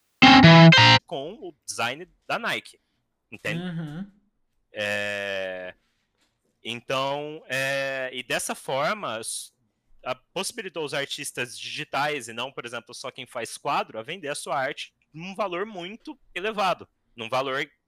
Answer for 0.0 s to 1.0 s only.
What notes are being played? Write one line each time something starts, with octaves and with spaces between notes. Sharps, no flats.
C4 C#4
E3
C5 A#5